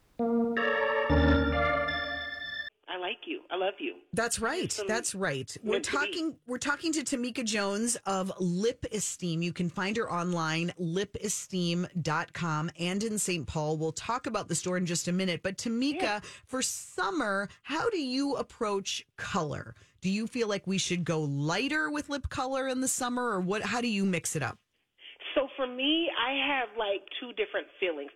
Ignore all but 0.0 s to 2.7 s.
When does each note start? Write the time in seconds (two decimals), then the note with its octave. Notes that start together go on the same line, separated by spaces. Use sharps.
0.19 A#3
0.57 A4 C#5 D5 A#5
1.09 D#2 C#4 D4 A#4 A6
1.52 D5 F5
1.88 A6